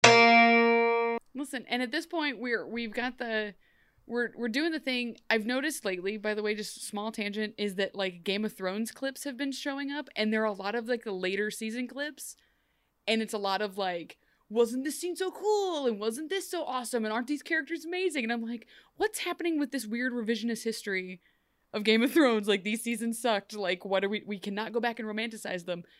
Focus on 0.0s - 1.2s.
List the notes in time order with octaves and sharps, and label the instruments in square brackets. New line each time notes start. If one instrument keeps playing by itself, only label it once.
[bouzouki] A#3